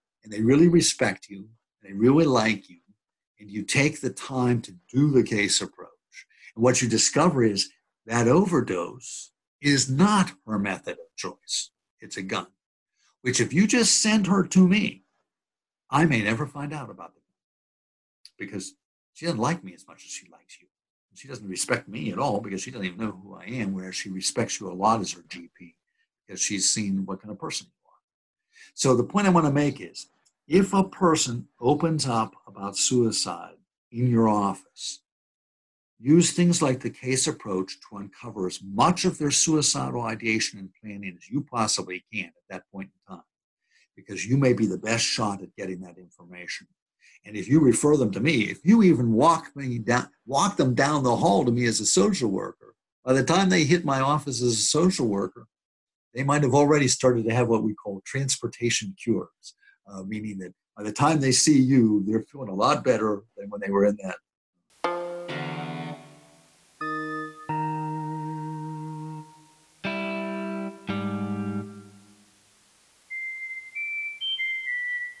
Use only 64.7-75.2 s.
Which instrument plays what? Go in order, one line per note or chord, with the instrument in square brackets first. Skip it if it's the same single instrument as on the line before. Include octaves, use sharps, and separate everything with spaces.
[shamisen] F3
[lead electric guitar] E2 [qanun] D3 F#4 F5
[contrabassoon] D#3 [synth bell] D#6 [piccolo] A6
[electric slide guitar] D#3 [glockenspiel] A#5 A#6
[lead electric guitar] G3 E4
G#2 G3
[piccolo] C7
D7
G7
C7
B6